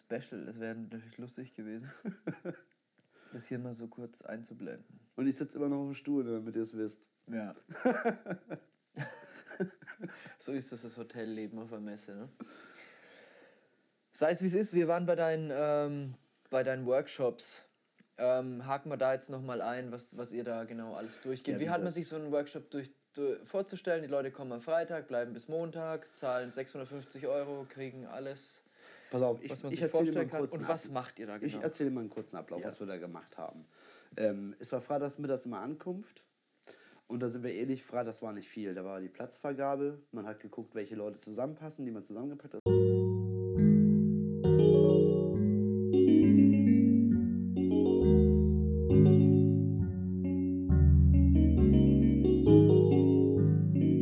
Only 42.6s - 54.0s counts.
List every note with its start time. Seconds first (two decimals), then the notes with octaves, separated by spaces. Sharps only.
42.66 G#2 F#3 F#4 A#4
43.55 F#2 D#3 G#3
44.44 F#2 D#3 F#3 F#4 A#4
44.59 D#4 G#4
44.74 G#4 C#5
44.84 C#5
44.89 F#4 A#4
45.34 G#2 G#3
45.93 C#4 F#4
46.07 A#3 D#4
46.22 G#2 G#3 C#4
46.38 C#4
46.53 C#4
46.67 A#3
47.11 F#2 F#3
47.56 C#4 F#4
47.71 D#4 G#4
47.86 F#4 A#4
48.01 D#2 D#3 G#3 F#4 A#4
48.90 G#2 D#3 G#3 C#4 F#4
49.05 C#4 F#4
49.20 C#4 F#4
49.79 F#2 F#3
50.24 C#4
50.69 D#2 C#3 F#3
51.14 C#4
51.35 A#3 D#4
51.57 C#2 C#3 G#3 C#4 F#4
51.73 A#3 D#4
51.87 C#4
52.02 A#3 D#4
52.24 C#4 F#4
52.46 G#2 D#3 F#3 D#4 G#4
52.69 F#4 A#4
52.91 C#4 F#4
53.37 G#2 D#3 F#3
53.75 C#4
53.81 A#3 D#4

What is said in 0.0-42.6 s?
Special. Das wäre natürlich lustig gewesen. das hier mal so kurz einzublenden. Und ich sitze immer noch auf dem Stuhl, damit ihr es wisst. Ja. so ist das das Hotelleben auf der Messe, ne? Sei es wie es ist, wir waren bei deinen, ähm, bei deinen Workshops. Ähm, haken wir da jetzt nochmal ein, was, was ihr da genau alles durchgeht. Ja, wie hat man sich so einen Workshop durch, durch, vorzustellen? Die Leute kommen am Freitag, bleiben bis Montag, zahlen 650 Euro, kriegen alles, Pass auf, ich, was man ich sich vorstellen kann. Und was macht ihr da Ich genau? erzähle mal einen kurzen Ablauf, Ja. was wir da gemacht haben. Ähm, es war freitags mittags immer Ankunft. Und da sind wir ehrlich, freitags war nicht viel. Da war die Platzvergabe. Man hat geguckt, welche Leute zusammenpassen, die man zusammengepackt hat.